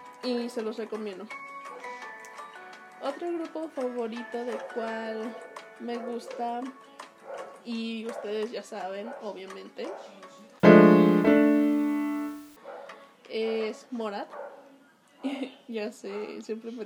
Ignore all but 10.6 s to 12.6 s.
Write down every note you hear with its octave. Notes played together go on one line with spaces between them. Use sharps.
F3 G#3 A3 D4
A3 D4